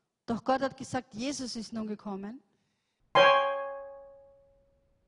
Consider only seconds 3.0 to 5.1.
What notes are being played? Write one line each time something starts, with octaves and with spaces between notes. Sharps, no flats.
C#5 G5 G#5 C6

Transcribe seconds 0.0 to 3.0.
Doch Gott hat gesagt, Jesus ist nun gekommen